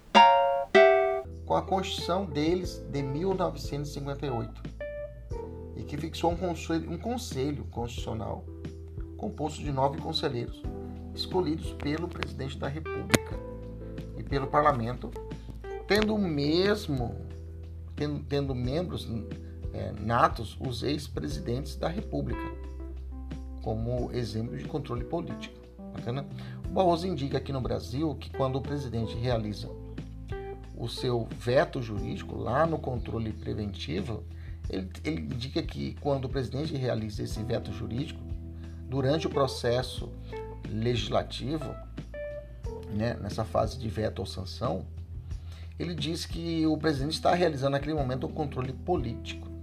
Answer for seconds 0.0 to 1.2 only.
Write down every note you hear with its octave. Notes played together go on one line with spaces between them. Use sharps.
C#5 F5 G5 A#5
G4 E5 F#5